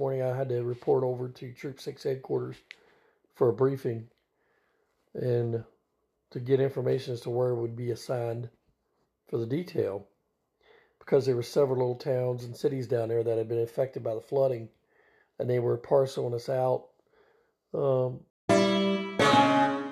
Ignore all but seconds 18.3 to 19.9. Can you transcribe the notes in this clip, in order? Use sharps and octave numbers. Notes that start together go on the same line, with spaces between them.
G3 E4
C#3 G#3 C#5
C#4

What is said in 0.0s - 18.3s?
morning, I had to report over to Troop 6 headquarters for a briefing and to get information as to where it would be assigned for the detail. Because there were several little towns and cities down there that had been affected by the flooding, and they were parceling us out um,